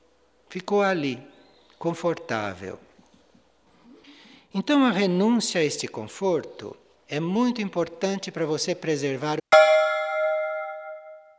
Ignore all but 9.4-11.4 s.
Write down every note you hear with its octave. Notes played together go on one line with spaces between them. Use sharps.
D#5 G5 E6 F6 C7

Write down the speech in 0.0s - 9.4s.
Ficou ali, confortável. Então, a renúncia a este conforto é muito importante para você preservar